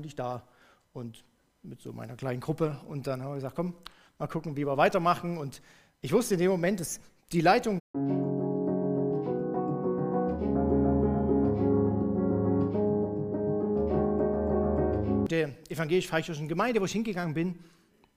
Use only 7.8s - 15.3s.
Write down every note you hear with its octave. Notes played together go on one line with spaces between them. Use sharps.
C#3
F#3 D#4 G#4
C#3
F#3 D#4 G#4
C#3
F#3 D#4 G#4
C#3
F#3 D#4 G#4
D#3
F#3 B3 F#4
D#3
F#3 B3 F#4
D#3
F#3 B3 F#4
D#3
F#3 B3 F#4
D#2
C#3 G#3
D#2
C#3 G#3
D#2
C#3 G#3
D#2
C#3 G#3
G#2
F#3 C#4 G#4
G#2
F#3 C#4 G#4
G#2
F#3 C#4 G#4
G#2
F#3 C#4 G#4
D#3
G#3 D#4 G#4
D#3
G#3 D#4 G#4
D#3
G#3 D#4 G#4
D#3
G#3 D#4 G#4
D#2
D#3 G#3 D#4 F#4
D#2
D#3 G#3 D#4 F#4
D#2
D#3 G#3 D#4 F#4
D#2
D#3 G#3 D#4 F#4
G#2
G#3 C#4 F#4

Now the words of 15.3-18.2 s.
der evangelisch-freikirchlichen Gemeinde, wo ich hingegangen bin,